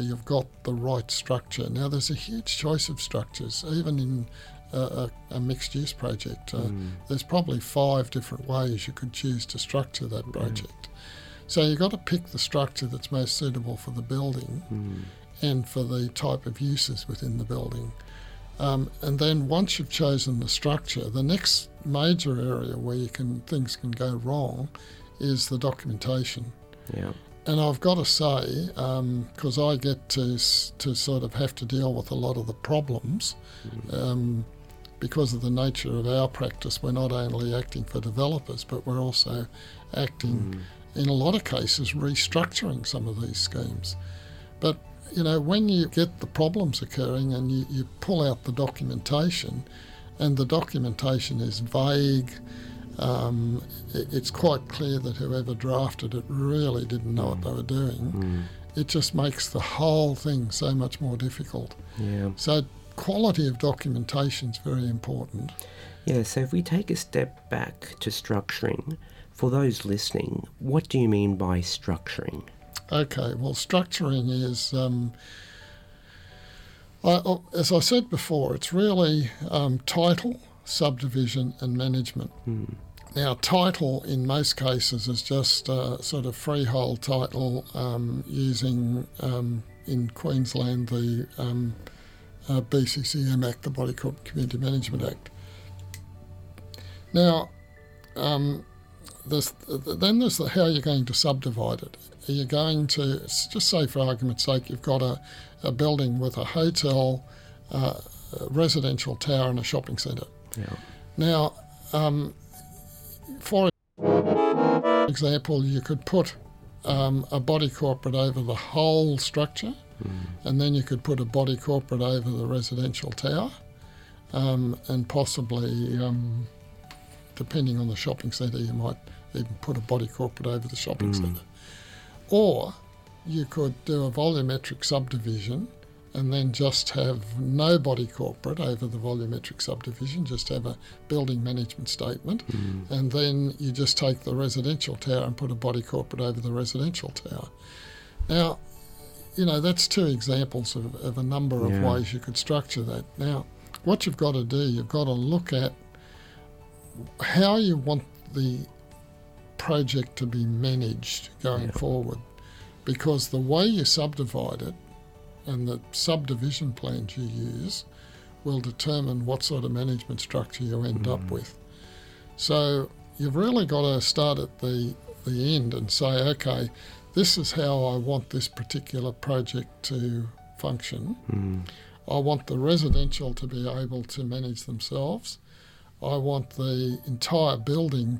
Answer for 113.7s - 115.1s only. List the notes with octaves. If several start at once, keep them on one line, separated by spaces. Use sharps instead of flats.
G#2 C#3 E3 F3 G#3
G2 D#3 F3 G#3 A3
C#4 E4 G#4 A4
D#3 E3 A#3 C4 C#4
A#3 E4 B4 D5 E5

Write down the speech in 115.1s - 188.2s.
example, you could put um, a body corporate over the whole structure, and then you could put a body corporate over the residential tower, um, and possibly, um, depending on the shopping centre, you might even put a body corporate over the shopping centre. Or you could do a volumetric subdivision and then just have no body corporate over the volumetric subdivision, just have a building management statement, and then you just take the residential tower and put a body corporate over the residential tower. Now, you know, that's two examples of, of a number of Yeah. ways you could structure that. Now, what you've got to do, you've got to look at how you want the project to be managed going Yeah. forward. Because the way you subdivide it and the subdivision plans you use will determine what sort of management structure you end up with. So you've really got to start at the, the end and say, okay, this is how I want this particular project to function. Mm. I want the residential to be able to manage themselves. I want the entire building